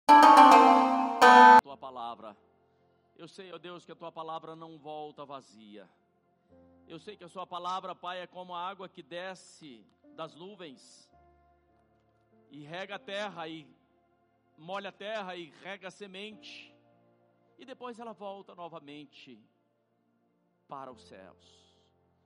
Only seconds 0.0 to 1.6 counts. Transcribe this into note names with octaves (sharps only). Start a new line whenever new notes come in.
D4 E4
C#4 D#4
C4 D4
A#3 C4
A3 B3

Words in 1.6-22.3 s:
tua palavra. Eu sei, ó Deus, que a tua palavra não volta vazia. Eu sei que a sua palavra, Pai, é como a água que desce das nuvens e rega a terra e molha a terra e rega a semente. E depois ela volta novamente para os céus.